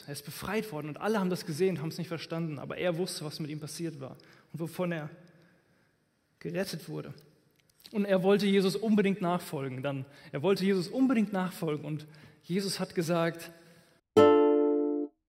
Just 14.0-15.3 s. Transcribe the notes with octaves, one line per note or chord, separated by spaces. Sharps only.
D4 F4 A4